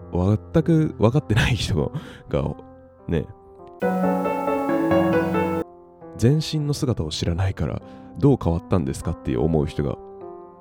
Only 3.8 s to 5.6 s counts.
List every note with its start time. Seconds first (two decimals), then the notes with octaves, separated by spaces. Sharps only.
3.82 F#3 B4
4.03 C#4 A4
4.25 C#4 A4
4.47 C#4 A4
4.69 E3 C#5
4.91 F#2 C#5
5.13 F#2 B4
5.34 E3 A4